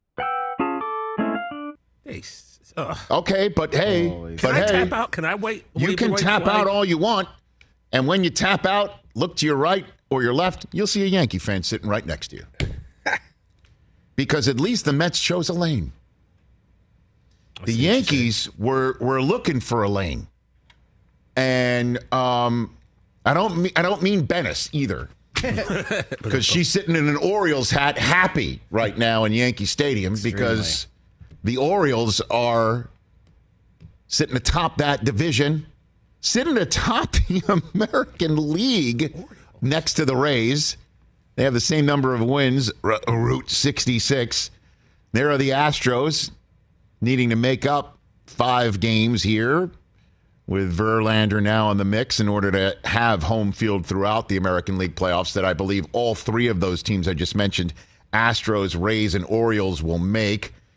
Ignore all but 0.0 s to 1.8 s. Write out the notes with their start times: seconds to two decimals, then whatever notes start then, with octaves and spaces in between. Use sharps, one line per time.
0.18 B4 F#5 G5 E6
0.59 C#4 F4 G#4 A5
0.81 A4 D6
1.18 G#3 A3 C4 C#4 E4
1.35 F5
1.51 D4